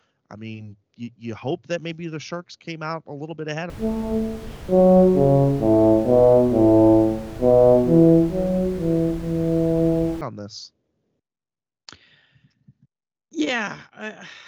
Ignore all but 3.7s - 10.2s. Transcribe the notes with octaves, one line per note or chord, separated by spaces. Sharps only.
A3
F#3
C#3
A2
B2
A2
B2
E3
F#3
E3
E3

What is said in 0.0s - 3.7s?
I mean, you, you hope that maybe the Sharks came out a little bit ahead